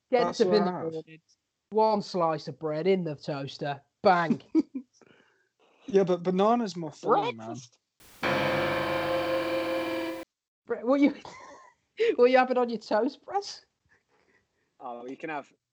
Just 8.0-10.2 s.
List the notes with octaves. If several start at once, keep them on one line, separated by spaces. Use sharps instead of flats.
G1 C#2 E4 F4 C5